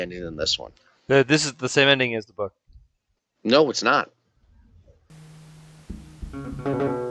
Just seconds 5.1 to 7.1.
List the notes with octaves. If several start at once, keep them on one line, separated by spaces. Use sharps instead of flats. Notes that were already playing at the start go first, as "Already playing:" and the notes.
Already playing: D#3
D#3
D#3
C#3
B2
C#3
B2
C#3
B2
C#3
B2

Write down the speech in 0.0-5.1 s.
ending than this one. This is the same ending as the book. No, it's not.